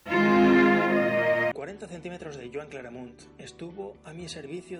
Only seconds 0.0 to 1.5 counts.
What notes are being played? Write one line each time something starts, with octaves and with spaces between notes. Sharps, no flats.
D#3 G#3 C4 F4
A#2 A#3 D#5